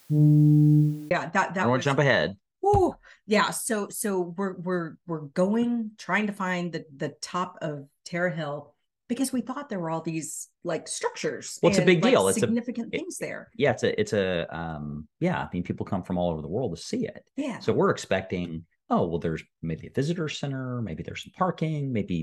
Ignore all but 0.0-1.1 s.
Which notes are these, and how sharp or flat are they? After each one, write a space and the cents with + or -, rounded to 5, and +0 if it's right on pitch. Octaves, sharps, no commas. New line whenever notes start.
D3 +40